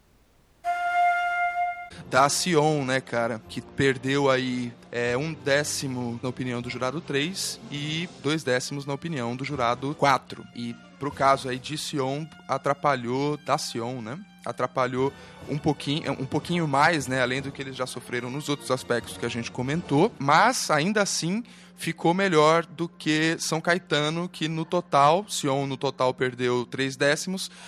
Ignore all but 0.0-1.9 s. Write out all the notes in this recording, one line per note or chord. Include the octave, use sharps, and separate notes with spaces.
F5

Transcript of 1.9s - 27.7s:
da Sion, né, cara? Que perdeu aí é, um décimo na opinião do jurado 3 e dois décimos na opinião do jurado 4. E pro caso aí de Sion, atrapalhou, da Sion, né? Atrapalhou um pouquinho, um pouquinho mais, né? Além do que eles já sofreram nos outros aspectos que a gente comentou. Mas, ainda assim, ficou melhor do que São Caetano, que no total, Sion no total perdeu três décimos,